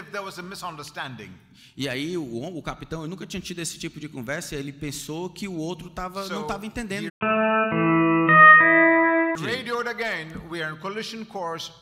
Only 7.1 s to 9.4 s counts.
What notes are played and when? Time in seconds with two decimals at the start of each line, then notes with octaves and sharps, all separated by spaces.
7.22 A3
7.72 E3
8.29 D#5
8.60 E4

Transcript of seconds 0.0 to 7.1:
if there was a misunderstanding. E aí o, o capitão nunca tinha tido esse tipo de conversa, ele pensou que o outro tava, não estava he entendendo